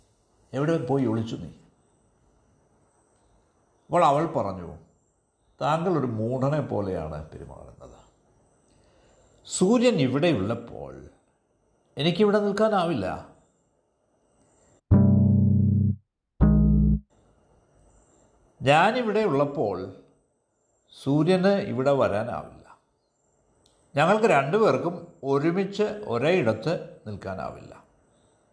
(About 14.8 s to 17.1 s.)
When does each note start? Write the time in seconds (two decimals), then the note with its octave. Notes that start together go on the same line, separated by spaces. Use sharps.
14.91 G2 C3 G3 A3
16.41 B1 D#3 G#3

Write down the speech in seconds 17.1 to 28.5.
ഞാനിവിടെ ഉള്ളപ്പോൾ സൂര്യന് ഇവിടെ വരാനാവില്ല. ഞങ്ങൾക്ക് രണ്ടുപേർക്കും ഒരുമിച്ച് ഒരേ ഇടത്ത് നിൽക്കാനാവില്ല.